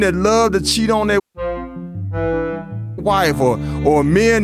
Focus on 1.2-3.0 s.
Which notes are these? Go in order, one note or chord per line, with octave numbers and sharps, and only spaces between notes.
A1 F3
C4
F3
G2
A1 E3
D4
G3
A2